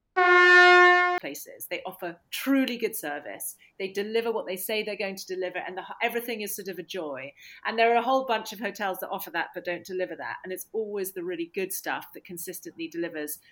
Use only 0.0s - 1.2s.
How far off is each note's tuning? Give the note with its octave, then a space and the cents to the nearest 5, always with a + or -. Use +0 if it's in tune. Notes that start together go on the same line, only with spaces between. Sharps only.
F4 +40